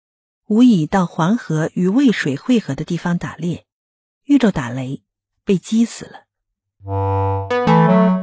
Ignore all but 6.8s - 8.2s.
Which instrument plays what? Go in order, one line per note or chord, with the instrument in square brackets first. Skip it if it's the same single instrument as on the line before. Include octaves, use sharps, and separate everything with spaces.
[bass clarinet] G2
[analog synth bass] B3
[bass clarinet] E3 [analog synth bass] A3
[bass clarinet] F#3